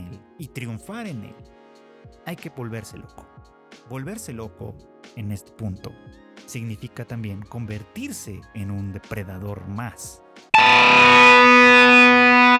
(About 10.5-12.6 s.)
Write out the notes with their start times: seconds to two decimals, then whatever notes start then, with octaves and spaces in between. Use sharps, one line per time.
10.55 B3 A5